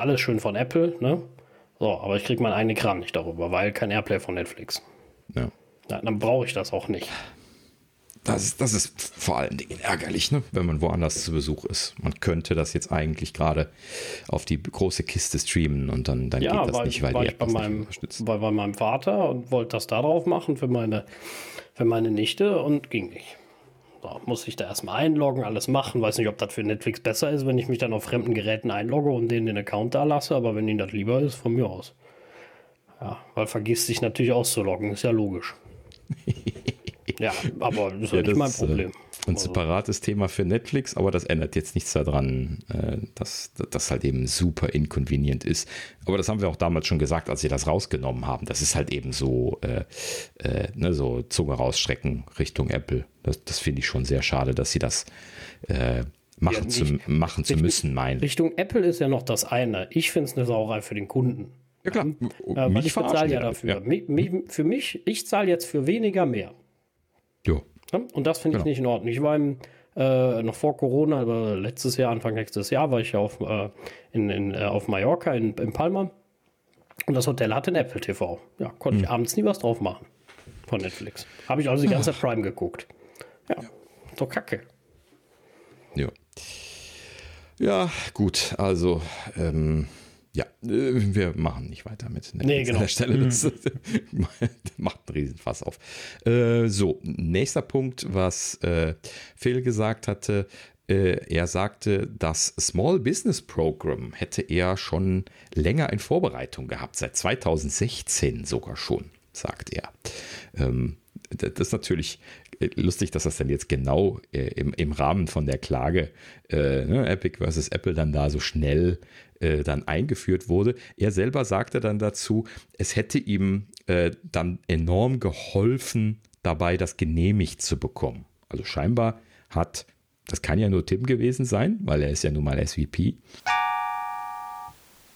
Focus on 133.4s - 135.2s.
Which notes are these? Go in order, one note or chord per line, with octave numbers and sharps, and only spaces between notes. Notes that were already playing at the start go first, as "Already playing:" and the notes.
F#5 G#5 A#5 D6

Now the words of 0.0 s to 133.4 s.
Alles schön von Apple. Ne? So, aber ich kriege meinen eigenen Kram nicht darüber, weil kein Airplay von Netflix. Ja. Ja dann brauche ich das auch nicht. Das, das ist vor allen Dingen ärgerlich, ne? wenn man woanders zu Besuch ist. Man könnte das jetzt eigentlich gerade auf die große Kiste streamen und dann, dann ja, geht das nicht, weil die App bei meinem. War bei meinem Vater und wollte das da drauf machen für meine, für meine Nichte und ging nicht. So, muss ich da erstmal einloggen, alles machen. Weiß nicht, ob das für Netflix besser ist, wenn ich mich dann auf fremden Geräten einlogge und denen den Account da lasse, aber wenn ihnen das lieber ist, von mir aus. Ja, weil vergisst sich natürlich auszuloggen, ist ja logisch. Ja, aber das ist ja, nicht mein äh, Problem. Ein also separates Thema für Netflix, aber das ändert jetzt nichts daran, äh, dass das halt eben super inconvenient ist. Aber das haben wir auch damals schon gesagt, als sie das rausgenommen haben. Das ist halt eben so, äh, äh, ne, so Zunge rausstrecken Richtung Apple. Das, das finde ich schon sehr schade, dass sie das äh, machen, ja, zu, machen zu müssen, meinen. Richtung Apple ist ja noch das eine. Ich finde es eine Sauerei für den Kunden. Ja klar. Äh, mich ich bezahle ja dafür. Ja. Für mich, ich zahle jetzt für weniger mehr. Jo. Und das finde ich genau. nicht in Ordnung. Ich war im, äh, noch vor Corona, aber letztes Jahr, Anfang nächstes Jahr, war ich ja auf, äh, in, in, äh, auf Mallorca, in, in Palma. Und das Hotel hatte ein Apple TV. Ja, konnte hm. ich abends nie was drauf machen. Von Netflix. Habe ich also die ganze Ach. Prime geguckt. Ja, ja. doch kacke. Ja. Ja, gut, also, ähm, ja, äh, wir machen nicht weiter mit Netflix nee, genau. an der Stelle. Das mhm. macht einen Riesenfass auf. Äh, so, nächster Punkt, was äh, Phil gesagt hatte. Äh, er sagte, das Small Business Program hätte er schon länger in Vorbereitung gehabt, seit 2016 sogar schon, sagt er. Ähm, das ist natürlich lustig, dass das dann jetzt genau äh, im, im Rahmen von der Klage äh, ne, Epic versus Apple dann da so schnell äh, dann eingeführt wurde. Er selber sagte dann dazu, es hätte ihm äh, dann enorm geholfen, dabei das genehmigt zu bekommen. Also scheinbar hat, das kann ja nur Tim gewesen sein, weil er ist ja nun mal SVP,